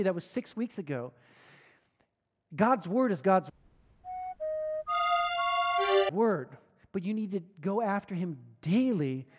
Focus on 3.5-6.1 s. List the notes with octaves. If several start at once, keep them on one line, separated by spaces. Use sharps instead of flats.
F#5
D#5
F5 D#6
C#6
G4 D5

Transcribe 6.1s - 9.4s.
word, but you need to go after him daily